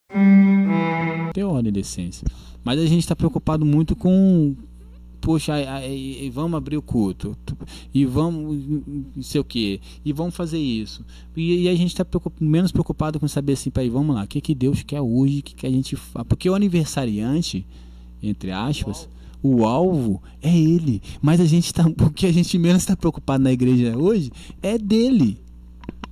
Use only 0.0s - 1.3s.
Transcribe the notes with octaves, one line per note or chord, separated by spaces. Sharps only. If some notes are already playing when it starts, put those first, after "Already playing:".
G3
E3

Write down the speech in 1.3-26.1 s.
ter ordem e decência. Mas a gente está preocupado muito com poxa, aí- vamos abrir o culto e vamos não sei o que e vamos fazer isso e, e a gente está menos preocupado com saber assim, pai, vamos lá, o que que Deus quer hoje, o que que a gente porque o aniversariante, entre aspas, o alvo é ele, mas a gente tá, o que a gente menos está preocupado na igreja hoje é dele.